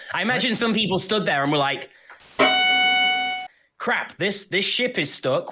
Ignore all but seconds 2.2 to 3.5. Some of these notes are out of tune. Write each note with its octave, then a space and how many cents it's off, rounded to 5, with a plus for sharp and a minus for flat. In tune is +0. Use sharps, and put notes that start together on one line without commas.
F#5 +5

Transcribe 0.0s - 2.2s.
I imagine some people stood there and were like,